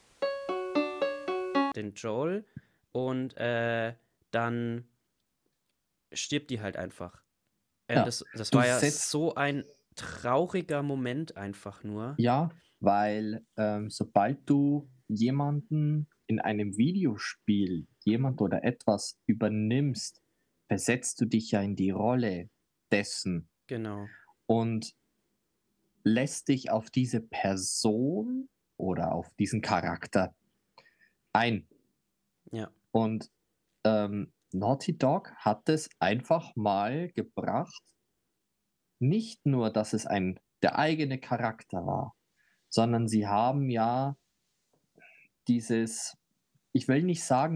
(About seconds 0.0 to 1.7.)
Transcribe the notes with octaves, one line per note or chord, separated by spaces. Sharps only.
C#5
F#4
D4
C#5
F#4
C#4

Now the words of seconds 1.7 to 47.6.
den Joel. Und äh, dann stirbt die halt einfach. Äh, Ja, das das war ja so ein trauriger Moment einfach nur. Ja, weil ähm, sobald du jemanden in einem Videospiel, jemand oder etwas übernimmst, versetzt du dich ja in die Rolle dessen Genau. und lässt dich auf diese Person oder auf diesen Charakter ein. Ja. Und ähm, Naughty Dog hat es einfach mal gebracht, nicht nur, dass es ein der eigene Charakter war, sondern sie haben ja dieses, ich will nicht sagen,